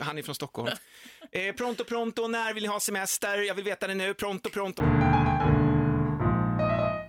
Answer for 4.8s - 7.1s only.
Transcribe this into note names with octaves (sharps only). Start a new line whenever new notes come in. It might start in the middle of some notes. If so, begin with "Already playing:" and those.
Already playing: E1 D#2 D3
G5
G#5
G5
E1 D#2 D3 G#5
A#1 G#2 F3
D#5
E5
D#5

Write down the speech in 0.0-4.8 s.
han är från Stockholm, eh, pronto, pronto, när vill ni ha semester, jag vill veta det nu, pronto, pronto,